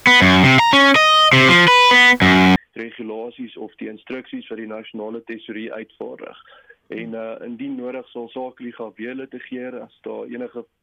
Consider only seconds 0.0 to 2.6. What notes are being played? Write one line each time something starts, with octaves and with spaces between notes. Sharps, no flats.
B3
F#2
C3
A#5
C#4
D#5
C3
F3
B4
B3
F#2